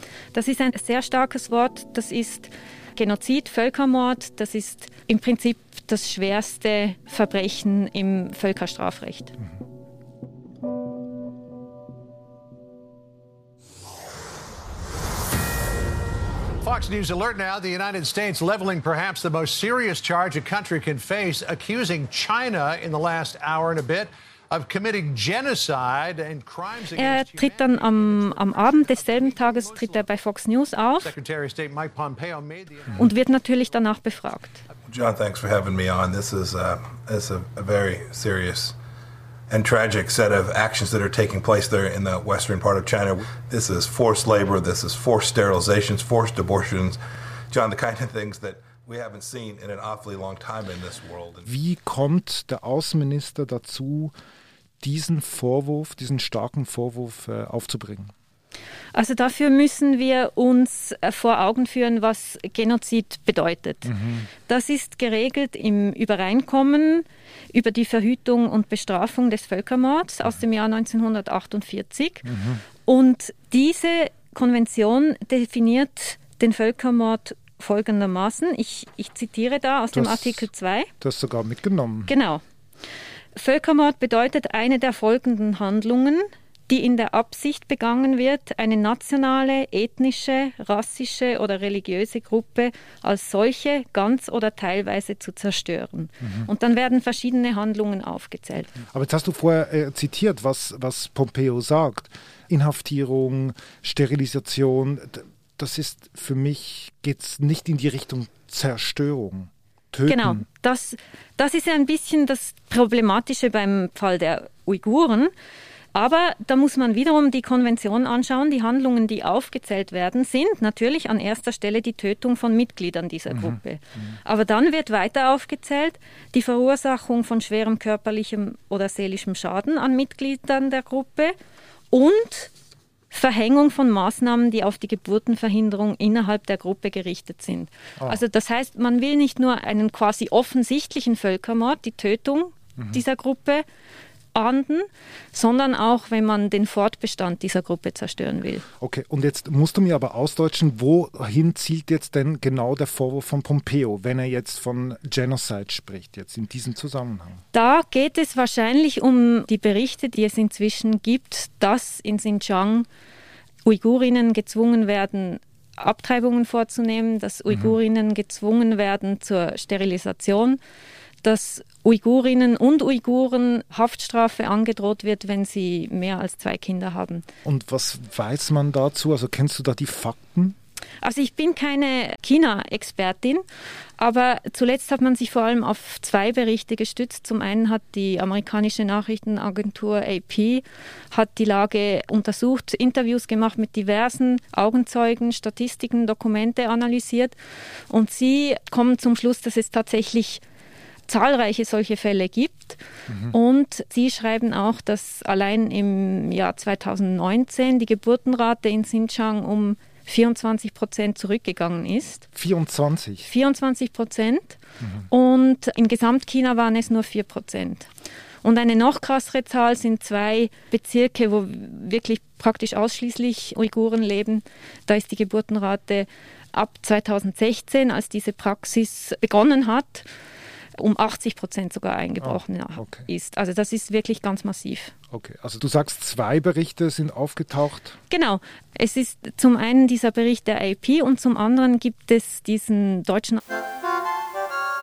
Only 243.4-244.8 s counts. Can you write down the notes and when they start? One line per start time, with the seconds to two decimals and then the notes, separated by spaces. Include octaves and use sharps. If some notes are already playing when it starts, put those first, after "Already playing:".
243.50 A3 C4 F4 C5 C6 G6
243.61 G5
243.82 F4 F#4
244.05 A5 C6
244.34 G4 D5
244.50 C#5 F6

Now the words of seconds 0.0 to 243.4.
Das ist ein sehr starkes Wort. Das ist Genozid, Völkermord. Das ist im Prinzip das schwerste Verbrechen im Völkerstrafrecht. Mhm. Fox News alert now. The United States leveling perhaps the most serious charge a country can face, accusing China in the last hour and a bit. Er tritt dann am, am Abend desselben Tages tritt er bei Fox News auf und wird natürlich danach befragt. John, thanks for having me on. This is, uh, is a, a very serious and tragic set of actions that are taking place there in the western part of China. This is forced labor, this is forced sterilizations, forced abortions. John, the kind of things that we haven't seen in an awfully long time in this world. Wie kommt der Außenminister dazu, diesen Vorwurf, diesen starken Vorwurf äh, aufzubringen? Also dafür müssen wir uns äh, vor Augen führen, was Genozid bedeutet. Mhm. Das ist geregelt im Übereinkommen über die Verhütung und Bestrafung des Völkermords aus dem Jahr 1948. Mhm. Und diese Konvention definiert den Völkermord folgendermaßen. Ich, ich zitiere da aus das, dem Artikel 2. Das sogar mitgenommen. Genau. Völkermord bedeutet eine der folgenden Handlungen, die in der Absicht begangen wird, eine nationale, ethnische, rassische oder religiöse Gruppe als solche ganz oder teilweise zu zerstören. Mhm. Und dann werden verschiedene Handlungen aufgezählt. Aber jetzt hast du vorher äh, zitiert, was, was Pompeo sagt. Inhaftierung, Sterilisation, das ist für mich, geht es nicht in die Richtung Zerstörung. Töten. Genau, das, das ist ja ein bisschen das Problematische beim Fall der Uiguren. Aber da muss man wiederum die Konvention anschauen. Die Handlungen, die aufgezählt werden, sind natürlich an erster Stelle die Tötung von Mitgliedern dieser mhm. Gruppe. Mhm. Aber dann wird weiter aufgezählt die Verursachung von schwerem körperlichem oder seelischem Schaden an Mitgliedern der Gruppe und Verhängung von Maßnahmen, die auf die Geburtenverhinderung innerhalb der Gruppe gerichtet sind. Oh. Also das heißt, man will nicht nur einen quasi offensichtlichen Völkermord, die Tötung mhm. dieser Gruppe, ahnden, sondern auch, wenn man den Fortbestand dieser Gruppe zerstören will. Okay, und jetzt musst du mir aber ausdeutschen, wohin zielt jetzt denn genau der Vorwurf von Pompeo, wenn er jetzt von Genocide spricht, jetzt in diesem Zusammenhang? Da geht es wahrscheinlich um die Berichte, die es inzwischen gibt, dass in Xinjiang Uigurinnen gezwungen werden, Abtreibungen vorzunehmen, dass mhm. Uigurinnen mhm. gezwungen werden zur Sterilisation dass Uigurinnen und Uiguren Haftstrafe angedroht wird, wenn sie mehr als zwei Kinder haben. Und was weiß man dazu? Also kennst du da die Fakten? Also ich bin keine China-Expertin, aber zuletzt hat man sich vor allem auf zwei Berichte gestützt. Zum einen hat die amerikanische Nachrichtenagentur AP hat die Lage untersucht, Interviews gemacht mit diversen Augenzeugen, Statistiken, Dokumente analysiert und sie kommen zum Schluss, dass es tatsächlich zahlreiche solche Fälle gibt. Mhm. Und Sie schreiben auch, dass allein im Jahr 2019 die Geburtenrate in Xinjiang um 24 Prozent zurückgegangen ist. 24? 24 Prozent. Mhm. Und in Gesamtchina waren es nur 4 Prozent. Und eine noch krassere Zahl sind zwei Bezirke, wo wirklich praktisch ausschließlich Uiguren leben. Da ist die Geburtenrate ab 2016, als diese Praxis begonnen hat, um 80 Prozent sogar eingebrochen oh, okay. ist. Also das ist wirklich ganz massiv. Okay, also du sagst, zwei Berichte sind aufgetaucht. Genau. Es ist zum einen dieser Bericht der AP und zum anderen gibt es diesen deutschen